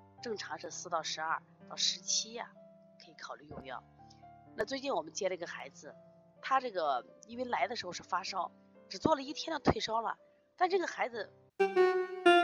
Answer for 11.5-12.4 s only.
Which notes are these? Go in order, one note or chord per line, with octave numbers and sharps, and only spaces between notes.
G4
F#4
F4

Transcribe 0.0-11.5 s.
正常是四到十二到十七呀，可以考虑用药。那最近我们接了一个孩子，他这个因为来的时候是发烧，只做了一天的退烧了。但这个孩子